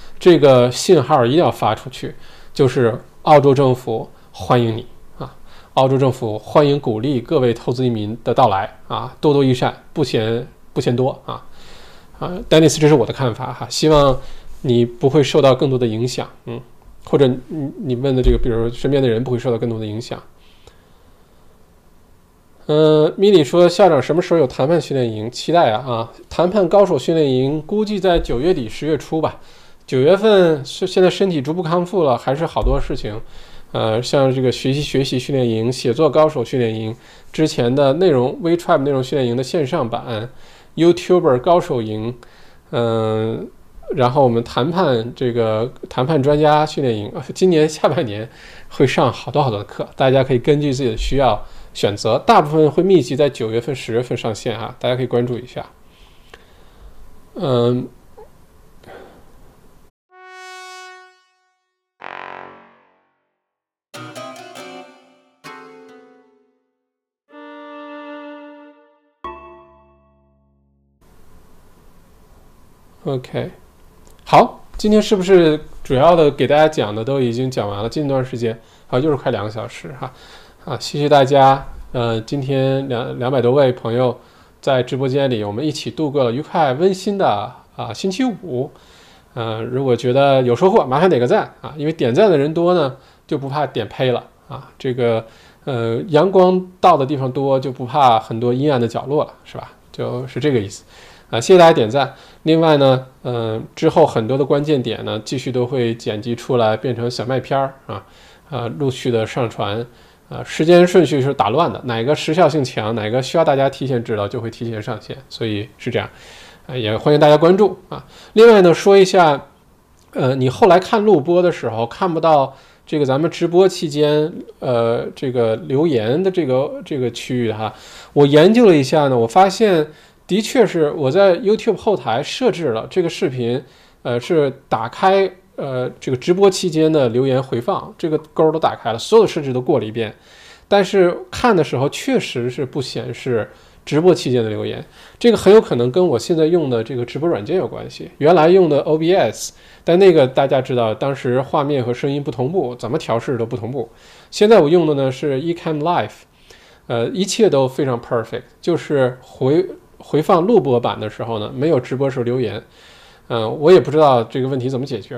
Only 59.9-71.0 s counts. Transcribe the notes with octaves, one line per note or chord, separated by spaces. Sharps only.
F#4
F#1
B2 D3 D#3 D4
C4 E4 D#5
F4 F#4
F3 C4 D4 F#4
C4 F#4 G#4 A4 C5 G#5
B3
D4 A#4
C#2 F4 E5 A5 C#6 E7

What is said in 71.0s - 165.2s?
，OK，好，今天是不是主要的给大家讲的都已经讲完了？近段时间好，又是快两个小时哈，啊，谢谢大家，呃，今天两两百多位朋友。在直播间里，我们一起度过了愉快温馨的啊星期五。嗯，如果觉得有收获，麻烦点个赞啊，因为点赞的人多呢，就不怕点呸了啊。这个呃，阳光到的地方多，就不怕很多阴暗的角落了，是吧？就是这个意思啊。谢谢大家点赞。另外呢，嗯，之后很多的关键点呢，继续都会剪辑出来，变成小麦片儿啊啊，陆续的上传。啊，时间顺序是打乱的，哪个时效性强，哪个需要大家提前知道，就会提前上线，所以是这样。啊，也欢迎大家关注啊。另外呢，说一下，呃，你后来看录播的时候看不到这个咱们直播期间，呃，这个留言的这个这个区域哈，我研究了一下呢，我发现 的确是我在 YouTube 后台设置了这个视频，呃，是打开呃这个直播期间的留言回放，这个勾都打开了，所有的设置都过了一遍，但是看的时候确实是不显示直播期间的留言，这个很有可能跟我现在用的这个直播软件有关系。原来用的 OBS，但那个大家知道，当时画面和声音不同步，怎么调试都不同步。现在我用的呢是 Ecam Live，呃，一切都非常 perfect，就是回 回放录播版的时候呢，没有直播时候留言。嗯，我也不知道这个问题怎么解决。